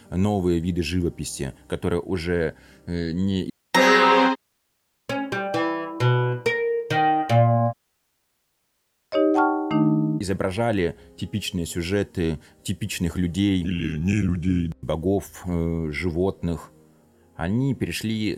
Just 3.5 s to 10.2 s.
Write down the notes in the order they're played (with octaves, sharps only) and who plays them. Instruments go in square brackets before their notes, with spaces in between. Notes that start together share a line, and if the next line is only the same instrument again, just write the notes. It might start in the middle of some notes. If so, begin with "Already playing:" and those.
[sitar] F#3 G3 B3 [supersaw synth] C4 G#4 C5 [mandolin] A#5
[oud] C#4
G3
E3
B2
A#4
D#3
A#2
[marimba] D#4 G4 C#5 D#5
F#5 G5 A5 C#6 F6
D#3 A3 D4 D#4